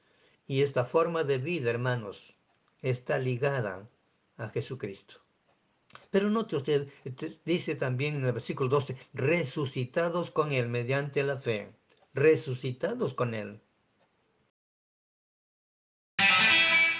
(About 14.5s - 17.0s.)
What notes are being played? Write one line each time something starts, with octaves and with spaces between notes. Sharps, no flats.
G3
F#3
A3
E4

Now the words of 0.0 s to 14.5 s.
Y esta forma de vida, hermanos, está ligada a Jesucristo. Pero note usted, dice también en el versículo 12, resucitados con Él mediante la fe, resucitados con Él.